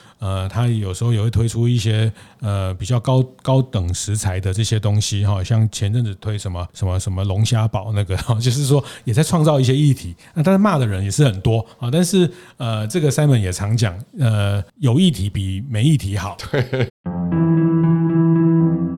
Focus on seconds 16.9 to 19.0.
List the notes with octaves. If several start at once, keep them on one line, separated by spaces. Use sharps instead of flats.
F2
E3
E3
E3
E3
E3
F2